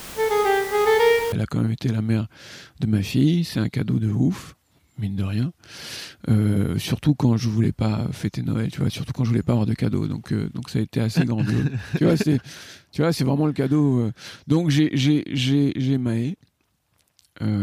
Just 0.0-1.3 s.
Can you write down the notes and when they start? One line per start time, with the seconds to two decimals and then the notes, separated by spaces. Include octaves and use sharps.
0.17 A4
0.30 G#4
0.45 G4
0.72 G#4
0.86 A4
0.99 A#4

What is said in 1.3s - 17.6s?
elle a quand même été la mère de ma fille. C'est un cadeau de ouf, mine de rien. Euh, surtout quand je voulais pas fêter Noël, tu vois, surtout quand je voulais pas avoir de cadeau. Donc, euh, donc ça a été assez grandiose. tu vois, c'est, tu vois, c'est vraiment le cadeau. euh. Donc j'ai, j'ai, j'ai, j'ai Maë.